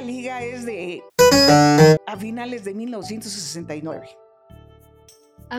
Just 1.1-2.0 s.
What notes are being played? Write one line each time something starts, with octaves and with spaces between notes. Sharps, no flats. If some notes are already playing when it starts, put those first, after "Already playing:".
B4
C#4
D3
D#3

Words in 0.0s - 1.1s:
liga es de